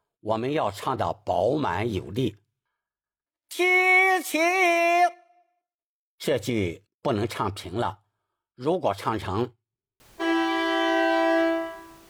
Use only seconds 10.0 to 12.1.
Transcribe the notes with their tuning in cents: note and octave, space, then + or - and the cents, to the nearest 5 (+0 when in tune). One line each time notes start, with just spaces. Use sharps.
E4 +0 G4 -20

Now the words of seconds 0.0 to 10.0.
我们要唱的饱满有力。提起这句不能唱平了，如果唱成